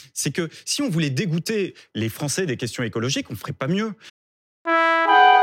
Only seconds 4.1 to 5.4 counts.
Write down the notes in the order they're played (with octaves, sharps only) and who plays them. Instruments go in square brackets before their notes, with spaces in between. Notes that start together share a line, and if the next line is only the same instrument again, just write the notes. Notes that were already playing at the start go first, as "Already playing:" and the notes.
[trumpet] E4
[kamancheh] G#4 F#5 [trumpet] G5 [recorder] B5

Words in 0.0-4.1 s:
c'est que si on voulait dégoûter les Français des questions écologiques, on ferait pas mieux.